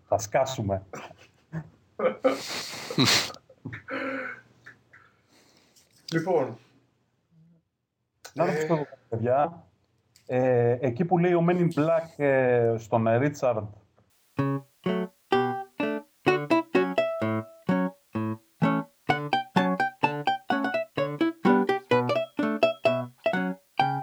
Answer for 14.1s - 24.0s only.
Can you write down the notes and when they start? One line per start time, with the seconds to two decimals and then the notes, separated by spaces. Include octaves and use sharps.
14.39 C#3
14.86 F#3 A3
15.32 B2 G4
15.80 A3 D4
16.27 D3 F#4
16.51 E4
16.75 F#3 C#4 F#4
16.98 E5
17.22 A2
17.69 F#3 C#4
18.15 A2
18.62 E3 A3 C#4
19.09 D3 F#5
19.33 G5
19.56 F#3 C#4 A5
19.80 G5
20.03 D3 A5
20.27 G5
20.50 A3 C#4 F#5
20.64 F#5
20.74 E5
20.97 D3 C#5
21.21 E4
21.45 G3 B3 D4 F#4
21.69 G4
21.91 B2 B4
22.09 D5
22.15 E5
22.39 A3 D4
22.63 E5
22.85 B2 E5
23.26 E5
23.33 F#3 C#4 F#5
23.80 C#3 G5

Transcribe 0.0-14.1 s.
Θα σκάσουμε. Λοιπόν, Να ρωτήσω εγώ κάτι, παιδιά. Ε, εκεί που λέει ο Men in Black ε, στον Ρίτσαρντ